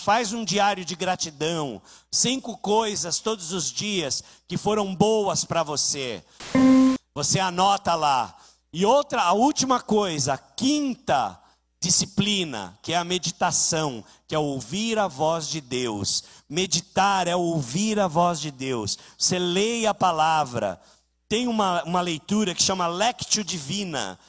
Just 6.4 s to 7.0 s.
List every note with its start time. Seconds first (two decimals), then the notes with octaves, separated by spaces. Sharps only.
6.55 C4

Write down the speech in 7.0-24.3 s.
Você anota lá. E outra, a última coisa, quinta, Disciplina, que é a meditação, que é ouvir a voz de Deus. Meditar é ouvir a voz de Deus. Você leia a palavra. Tem uma, uma leitura que chama Lectio Divina.